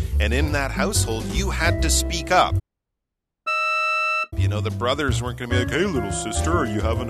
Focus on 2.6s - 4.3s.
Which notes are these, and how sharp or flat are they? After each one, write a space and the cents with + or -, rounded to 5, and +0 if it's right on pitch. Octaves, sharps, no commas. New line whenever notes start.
D#5 +0 E6 +10